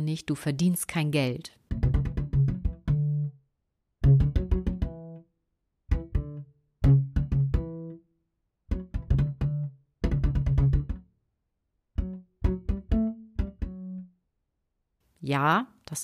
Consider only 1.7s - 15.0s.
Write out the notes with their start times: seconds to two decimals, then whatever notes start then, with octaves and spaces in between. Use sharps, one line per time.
1.71 A2
1.83 B2
1.94 D3
2.05 E3
2.17 D3
2.33 C#3
2.48 F#3
2.65 E3
2.88 D3
4.04 C#3
4.20 D3
4.36 F#3
4.51 F#3
4.67 F#3
4.82 E3
5.91 E3
6.15 D3
6.84 C#3
7.16 D3
7.32 C#3
7.54 E3
8.71 F#3
8.94 E3
9.10 C#3
9.18 D3
9.41 D3
10.04 E3
10.11 D3
10.24 D3
10.35 D3
10.46 C#3
10.58 C#3
10.73 D3
10.89 F#3
11.98 F#3
12.44 F#3
12.69 G3
12.92 A3
13.39 G3
13.62 F#3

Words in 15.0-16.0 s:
Ja, das